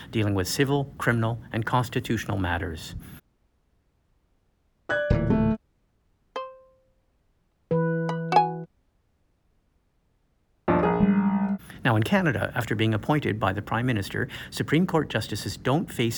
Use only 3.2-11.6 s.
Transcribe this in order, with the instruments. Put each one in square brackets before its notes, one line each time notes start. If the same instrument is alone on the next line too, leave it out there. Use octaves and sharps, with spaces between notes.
[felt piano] D5 F#6 G#6
[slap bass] D1 A#2 E3
[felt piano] A3
[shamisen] C5
[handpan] E3 B4
[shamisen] B5
F#4 G#5
[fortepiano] D#2 F3 D4
A#1 G#4
[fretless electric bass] G3 G#3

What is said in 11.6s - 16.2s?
Now, in Canada, after being appointed by the Prime Minister, Supreme Court justices don't face